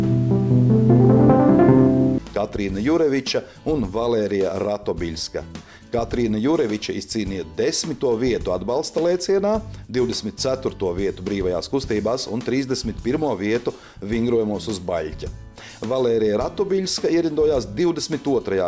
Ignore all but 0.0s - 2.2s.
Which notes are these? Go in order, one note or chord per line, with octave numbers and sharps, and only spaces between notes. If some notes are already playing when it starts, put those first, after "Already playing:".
Already playing: B2 G3 E4
B2
G3
B2
A3
B2 F4
G4
A3 C4
D4
C3 C4
D4
G3 E4
F4
C3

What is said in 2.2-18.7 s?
Katrīna Jureviča un Valērija Ratobiļska. Katrīna Jureviča izcīnīja 10. vietu atbalsta lēcienā, 24. vietu brīvajās kustībās un 31. vietu vingrojumos uz baļķa. Valērija Ratubiļska ierindojās 22.